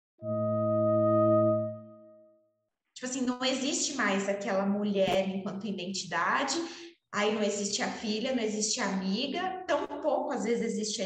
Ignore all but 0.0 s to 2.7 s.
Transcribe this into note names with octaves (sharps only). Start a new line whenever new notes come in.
A2 E4 D#5